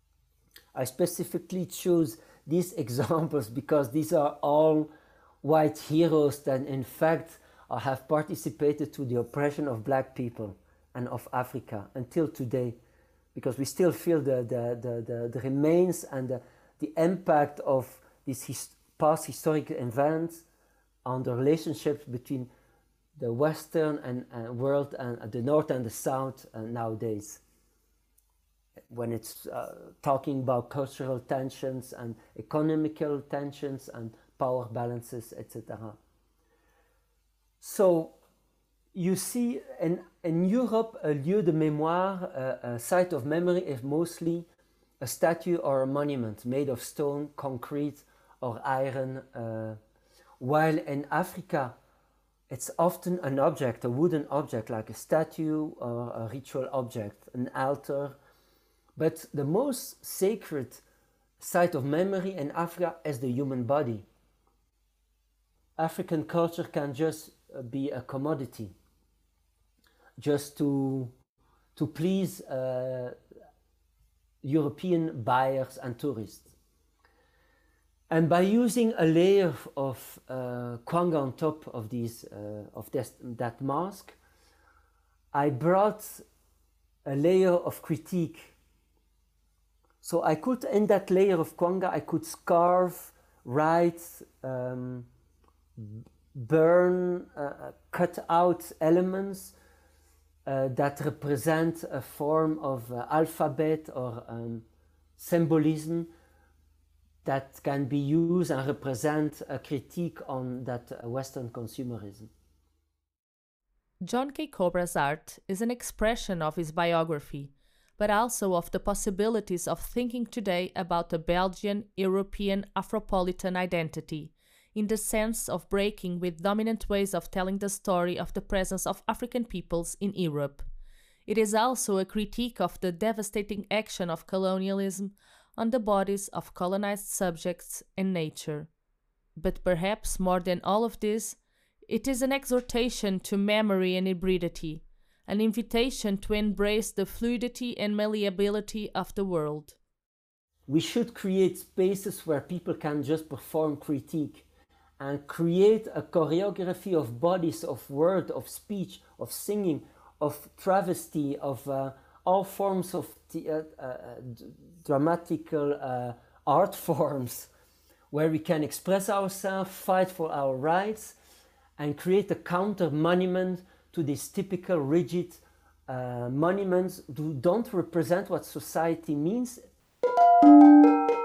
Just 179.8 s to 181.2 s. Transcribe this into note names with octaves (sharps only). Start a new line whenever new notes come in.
B4
F5
D4
G5
A#4
A#4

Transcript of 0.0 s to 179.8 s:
I specifically choose these examples because these are all white heroes that in fact have participated to the oppression of black people and of Africa until today because we still feel the, the, the, the, the remains and the, the impact of these his, past historic events on the relationships between the Western and, uh, world and uh, the North and the South uh, nowadays. When it's uh, talking about cultural tensions and economical tensions and power balances, etc. So you see in, in Europe, a lieu de mémoire, a, a site of memory is mostly a statue or a monument made of stone, concrete, or iron. Uh, while in Africa, it's often an object, a wooden object like a statue or a ritual object, an altar. But the most sacred site of memory in Africa is the human body. African culture can just be a commodity, just to, to please uh, European buyers and tourists. And by using a layer of uh, kwanga on top of these uh, of this, that mask, I brought a layer of critique. So I could, in that layer of kwanga, I could carve, write, um, burn, uh, uh cut out elements uh, that represent a form of uh, alphabet or um, symbolism that can be used and represent a critique on that uh, Western consumerism. John K. Cobra's art is an expression of his biography, but also of the possibilities of thinking today about a Belgian European Afropolitan identity, in the sense of breaking with dominant ways of telling the story of the presence of African peoples in Europe. It is also a critique of the devastating action of colonialism on the bodies of colonized subjects and nature. But perhaps more than all of this, it is an exhortation to memory and hybridity, an invitation to embrace the fluidity and malleability of the world. We should create spaces where people can just perform critique and create a choreography of bodies, of word, of speech, of singing, of travesty, of uh, all forms of the, uh, uh, dramatical uh, art forms where we can express ourselves, fight for our rights, and create a counter monument to these typical rigid uh, monuments who don't represent what society means